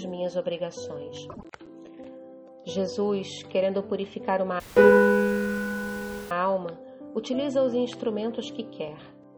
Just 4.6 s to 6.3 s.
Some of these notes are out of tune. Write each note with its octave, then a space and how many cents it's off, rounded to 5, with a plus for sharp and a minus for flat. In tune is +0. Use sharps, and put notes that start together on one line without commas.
G#3 -20 B4 +0